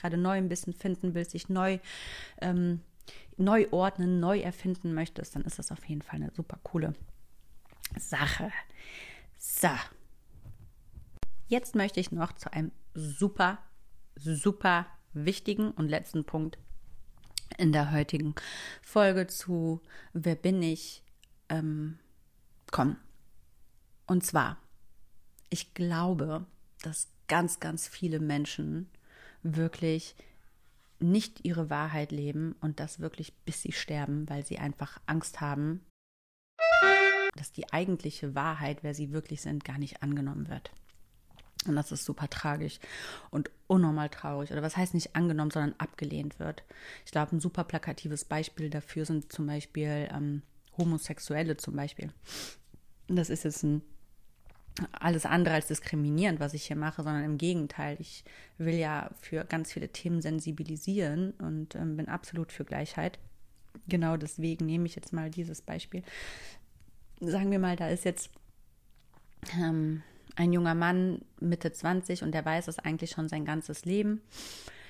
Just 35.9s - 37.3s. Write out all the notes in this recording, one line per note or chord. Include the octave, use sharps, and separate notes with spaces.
E5
F5
G4